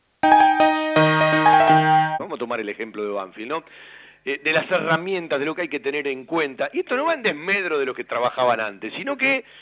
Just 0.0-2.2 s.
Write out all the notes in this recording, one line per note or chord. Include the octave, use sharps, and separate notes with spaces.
D#4 G5
G#5
G5
D#4 D#5
D#3 D#5
D#5
D#4
G#5
G5
E5
D#3 G5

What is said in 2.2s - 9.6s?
Vamos a tomar el ejemplo de Banfield, ¿no? eh, de las herramientas, de lo que hay que tener en cuenta. Y esto no va en desmedro de lo que trabajaban antes, sino que